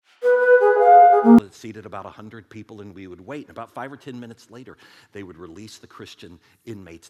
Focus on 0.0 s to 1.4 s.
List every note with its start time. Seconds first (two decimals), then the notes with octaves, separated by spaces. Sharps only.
0.23 B4
0.39 B4
0.60 G#4
0.79 F5
1.11 G#4
1.24 A#3